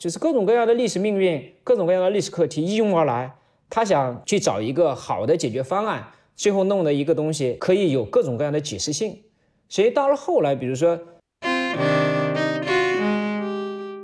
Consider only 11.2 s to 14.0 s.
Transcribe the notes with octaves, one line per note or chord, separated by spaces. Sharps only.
C4 F4
C3 D#3 D4
D#4
F4 F#4
G#3
G4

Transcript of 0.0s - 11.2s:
就是各种各样的历史命运，各种各样的历史课题一拥而来，他想去找一个好的解决方案，最后弄的一个东西可以有各种各样的解释性。所以到了后来，比如说